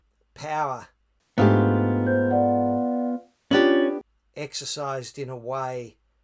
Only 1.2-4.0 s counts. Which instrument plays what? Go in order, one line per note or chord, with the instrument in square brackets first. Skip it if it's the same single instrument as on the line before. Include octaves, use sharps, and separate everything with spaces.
[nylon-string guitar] G#2 A3 G4 [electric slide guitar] B3 F4 [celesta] D4
[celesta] C5 G6
D5 F#5
[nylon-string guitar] B3 D4 G4 [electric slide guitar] C#4 [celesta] F4 A6 F#7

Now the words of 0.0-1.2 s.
power